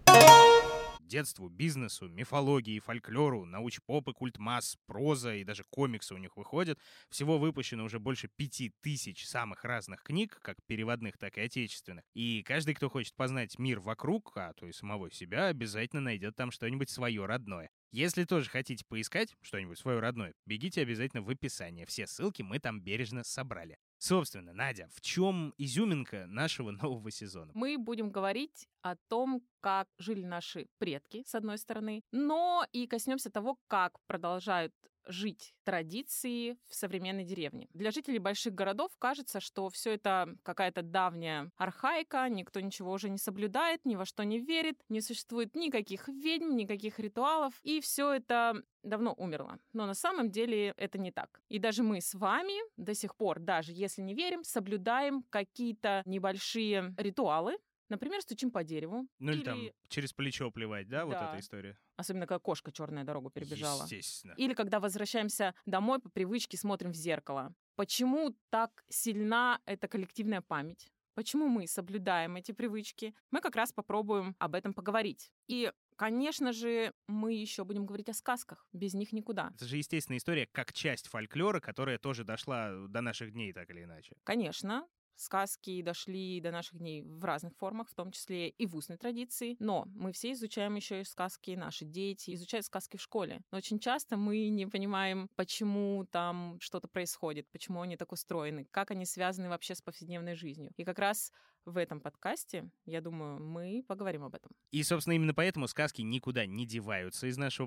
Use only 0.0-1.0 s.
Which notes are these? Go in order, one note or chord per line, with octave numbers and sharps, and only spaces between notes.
F#4
A#3
D#4
A#4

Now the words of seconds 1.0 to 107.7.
детству, бизнесу, мифологии, фольклору, науч-поп и культ масс, проза и даже комиксы у них выходят. Всего выпущено уже больше пяти 10 тысяч самых разных книг, как переводных, так и отечественных. И каждый, кто хочет познать мир вокруг, а то и самого себя, обязательно найдет там что-нибудь свое родное. Если тоже хотите поискать что-нибудь свое родное, бегите обязательно в описание. Все ссылки мы там бережно собрали. Собственно, Надя, в чем изюминка нашего нового сезона? Мы будем говорить о том, как жили наши предки, с одной стороны, но и коснемся того, как продолжают жить традиции в современной деревне. Для жителей больших городов кажется, что все это какая-то давняя архаика, никто ничего уже не соблюдает, ни во что не верит, не существует никаких ведьм, никаких ритуалов, и все это давно умерло. Но на самом деле это не так. И даже мы с вами до сих пор, даже если не верим, соблюдаем какие-то небольшие ритуалы, Например, стучим по дереву. Ну или, или там через плечо плевать, да, да, вот эта история. Особенно, когда кошка черная дорогу перебежала. Естественно. Или когда возвращаемся домой по привычке, смотрим в зеркало. Почему так сильна эта коллективная память? Почему мы соблюдаем эти привычки? Мы как раз попробуем об этом поговорить. И Конечно же, мы еще будем говорить о сказках. Без них никуда. Это же естественная история, как часть фольклора, которая тоже дошла до наших дней, так или иначе. Конечно сказки дошли до наших дней в разных формах, в том числе и в устной традиции. Но мы все изучаем еще и сказки, наши дети изучают сказки в школе. Но очень часто мы не понимаем, почему там что-то происходит, почему они так устроены, как они связаны вообще с повседневной жизнью. И как раз в этом подкасте, я думаю, мы поговорим об этом. И, собственно, именно поэтому сказки никуда не деваются из нашего